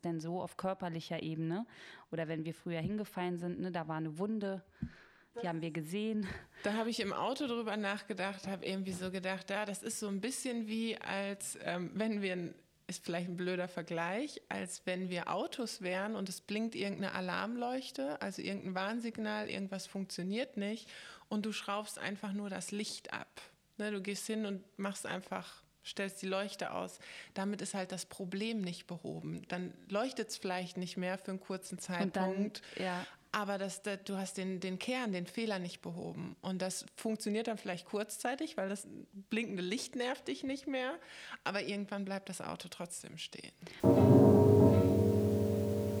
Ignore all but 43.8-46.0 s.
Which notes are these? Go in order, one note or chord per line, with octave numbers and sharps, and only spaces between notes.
F#2 A#2
G#2 C3
F#2 A#2
G#2
G#2
G#2
F#2 A#2
G#2
F#2
G#2